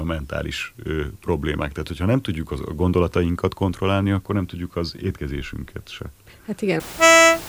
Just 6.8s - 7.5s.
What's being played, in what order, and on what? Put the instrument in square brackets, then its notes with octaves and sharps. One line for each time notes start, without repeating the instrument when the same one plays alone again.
[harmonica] E4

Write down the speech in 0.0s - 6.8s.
a mentális ö, problémák. Tehát, hogyha nem tudjuk a gondolatainkat kontrollálni, akkor nem tudjuk az étkezésünket se. Hát igen,